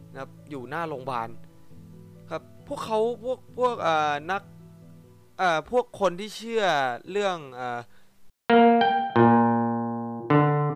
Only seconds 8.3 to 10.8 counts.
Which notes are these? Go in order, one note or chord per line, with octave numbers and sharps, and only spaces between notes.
A#3
G5
A#2
D3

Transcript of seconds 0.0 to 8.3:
นะครับ อยู่หน้าโรงพยาบาลครับ พวกเขาพวกพวกเอ่อนักเอ่อพวกคนที่เชื่อเรื่องเอ่อ